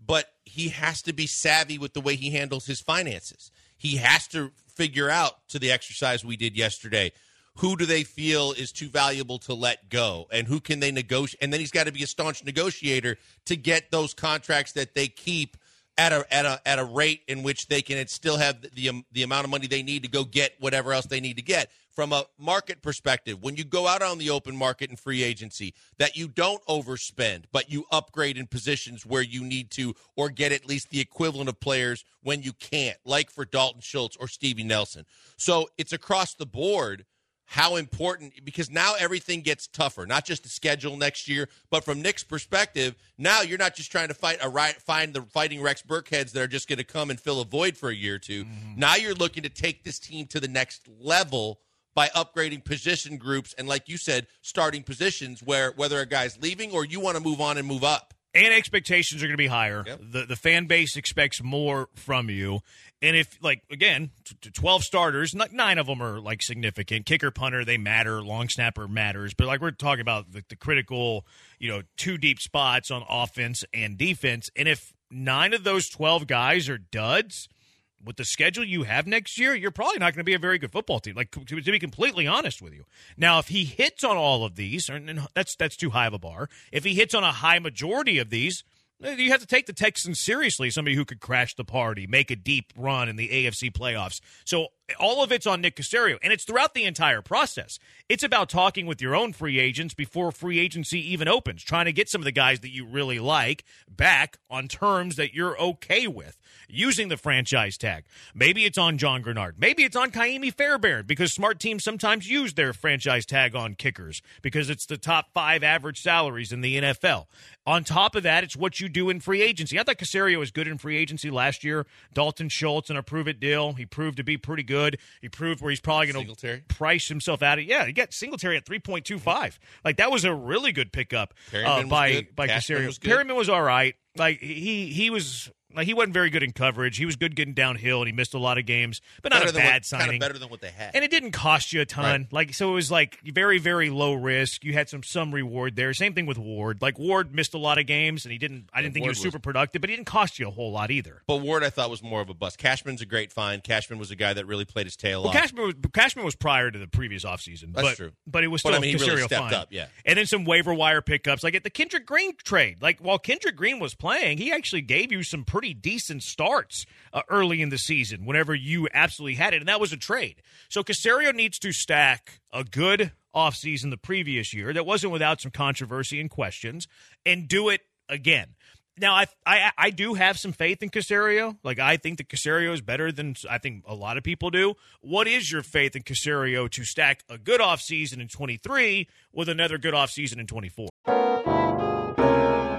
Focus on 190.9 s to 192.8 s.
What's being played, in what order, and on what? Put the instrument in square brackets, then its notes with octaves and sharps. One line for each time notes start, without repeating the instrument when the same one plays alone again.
[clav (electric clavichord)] A3 C#4 F4 [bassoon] B3 [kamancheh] A#4 [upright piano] C#5
[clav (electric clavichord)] D2 G2 B2 [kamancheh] E4 [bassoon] F4
[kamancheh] G#4
[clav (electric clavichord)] C#2 G#3 A3 [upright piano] C3 C#4 [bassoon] A#4 [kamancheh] G#5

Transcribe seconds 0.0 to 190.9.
but he has to be savvy with the way he handles his finances. He has to figure out to the exercise we did yesterday. Who do they feel is too valuable to let go, and who can they negotiate? And then he's got to be a staunch negotiator to get those contracts that they keep at a at a at a rate in which they can still have the the, the amount of money they need to go get whatever else they need to get. From a market perspective when you go out on the open market and free agency that you don't overspend but you upgrade in positions where you need to or get at least the equivalent of players when you can't like for Dalton Schultz or Stevie Nelson. So it's across the board how important because now everything gets tougher not just the schedule next year but from nick's perspective now you're not just trying to fight a right find the fighting rex burkheads that are just going to come and fill a void for a year or 2 mm-hmm. now you're looking to take this team to the next level by upgrading position groups and like you said starting positions where whether a guy's leaving or you want to move on and move up and expectations are going to be higher. The the fan base expects more from you. And if like again, t- t- twelve starters, not, nine of them are like significant. Kicker, punter, they matter. Long snapper matters. But like we're talking about the, the critical, you know, two deep spots on offense and defense. And if nine of those twelve guys are duds. With the schedule you have next year, you're probably not going to be a very good football team. Like to, to be completely honest with you. Now, if he hits on all of these, and that's that's too high of a bar. If he hits on a high majority of these, eh, you have to take the Texans seriously. Somebody who could crash the party, make a deep run in the AFC playoffs. So all of it's on Nick Caserio, and it's throughout the entire process. It's about talking with your own free agents before free agency even opens, trying to get some of the guys that you really like back on terms that you're okay with, using the franchise tag. Maybe it's on John Greenard. Maybe it's on Kaimi Fairbairn because smart teams sometimes use their franchise tag on kickers because it's the top five average salaries in the NFL. On top of that, it's what you do in free agency. I thought Caserio was good in free agency last year. Dalton Schultz and a prove it deal. He proved to be pretty good. He proved where he's probably going to price himself out of. Yeah, he got Singletary at three point two five. Like that was a really good pickup uh, by good. by Cashman Caserio. was good. Perryman was all right. Like he he was. Like he wasn't very good in coverage. He was good getting downhill, and he missed a lot of games, but not Better a bad what, signing. Kind of better than what they had. And it didn't cost you a ton. Right. Like so it was like very, very low risk. You had some some reward there. Same thing with Ward. Like Ward missed a lot of games and he didn't I didn't think he Ward was was- super productive, but he didn't cost you a whole lot either. But Ward, I thought was more of a bust. Cashman's a great find. Cashman was a guy that really played his tail Well, off. Cashman was Cashman was prior to the previous offseason. That's but, true. But it was But, still I mean, he really fine. up, yeah. And then some waiver wire pickups. Like at the Kendrick Green trade. Like while Kendrick Green was playing, he actually gave you some pretty decent starts uh, early in the season whenever you absolutely had it. And that was a trade. So Caserio needs to stack a good offseason the previous year that wasn't without some controversy and questions and do it again. Now, I, I I do have some faith in Caserio. Like I think that Caserio is better than I think a lot of people do. What is your faith in Caserio to stack a good offseason in 23 with another good offseason in 24?